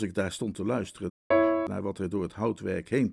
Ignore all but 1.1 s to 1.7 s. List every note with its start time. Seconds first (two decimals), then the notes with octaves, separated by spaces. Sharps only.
1.30 E4 C#5